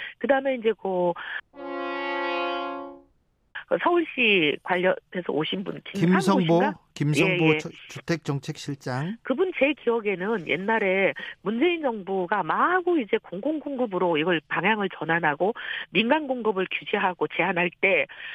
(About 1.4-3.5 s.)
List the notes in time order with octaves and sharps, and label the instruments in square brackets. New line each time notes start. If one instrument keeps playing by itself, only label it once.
[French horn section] F3 C#4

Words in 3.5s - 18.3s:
서울시 관련해서 오신 분 김성보? 김성보 예, 예. 주택정책실장. 그분 제 기억에는 옛날에 문재인 정부가 마구 이제 공공 공급으로 이걸 방향을 전환하고 민간 공급을 규제하고 제한할 때